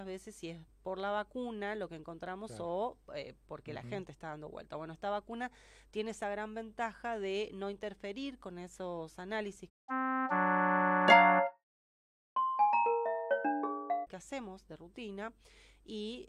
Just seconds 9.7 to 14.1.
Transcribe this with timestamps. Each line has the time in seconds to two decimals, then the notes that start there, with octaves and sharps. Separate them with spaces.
9.89 C4
10.30 F#3 D4
11.08 C#5 F5 A#5
12.36 C6
12.59 G#5
12.73 A#5
12.86 A#4
13.06 E5
13.31 C#5
13.44 D4
13.63 G#4
13.90 F5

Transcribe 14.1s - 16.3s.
que hacemos de rutina y